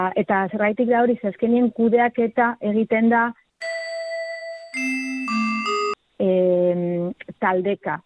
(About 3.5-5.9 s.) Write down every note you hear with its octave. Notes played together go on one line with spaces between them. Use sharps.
E5 B6
C4 C7 E7
A3 D6
G#4 D#6